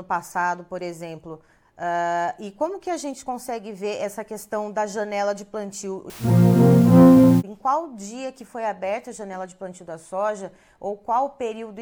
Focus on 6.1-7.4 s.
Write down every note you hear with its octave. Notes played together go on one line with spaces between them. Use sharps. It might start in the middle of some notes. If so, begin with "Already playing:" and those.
A#2 F3 A#3
C3 A#3
A#2 F3 C4